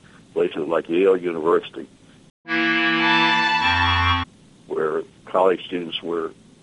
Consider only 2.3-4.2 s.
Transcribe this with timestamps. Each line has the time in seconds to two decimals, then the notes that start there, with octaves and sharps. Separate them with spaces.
2.47 E3 A#3 E4
3.00 A5 B5
3.60 F2 C4 C#6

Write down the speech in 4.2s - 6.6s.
where college students were